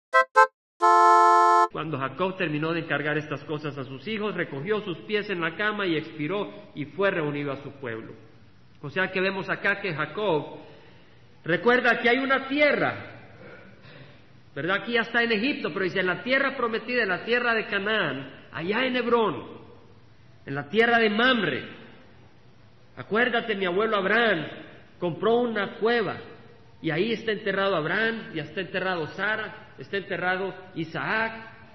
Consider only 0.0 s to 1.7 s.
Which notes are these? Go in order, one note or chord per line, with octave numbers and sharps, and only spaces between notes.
C5 E5
A4 C5
F4 A4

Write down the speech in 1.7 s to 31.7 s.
Cuando Jacob terminó de encargar estas cosas a sus hijos, recogió sus pies en la cama y expiró y fue reunido a su pueblo. O sea que vemos acá que Jacob recuerda que hay una tierra, ¿verdad? Aquí ya está en Egipto, pero dice, en la tierra prometida, en la tierra de Canaán, allá en Hebrón, en la tierra de Mamre. Acuérdate, mi abuelo Abraham compró una cueva y ahí está enterrado Abraham, y está enterrado Sara, está enterrado Isaac